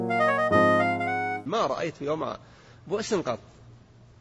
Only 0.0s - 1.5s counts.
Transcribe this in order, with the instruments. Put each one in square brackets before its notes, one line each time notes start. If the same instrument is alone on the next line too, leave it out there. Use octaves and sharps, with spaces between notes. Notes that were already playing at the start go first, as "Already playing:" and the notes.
Already playing: [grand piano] A#2 F#3 A#3
[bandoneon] F5
D#5
C#5
D#5
[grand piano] G#2 F3 C4 [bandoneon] D#5
[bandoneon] F5
F5
F#5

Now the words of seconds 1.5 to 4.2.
ما رأيت يوم بؤس قط.